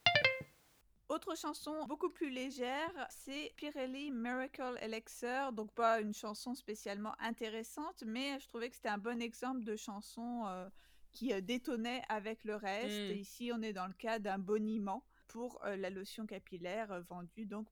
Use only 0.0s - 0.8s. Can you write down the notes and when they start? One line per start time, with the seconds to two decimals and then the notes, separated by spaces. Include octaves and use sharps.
0.06 F5
0.15 D5
0.25 C5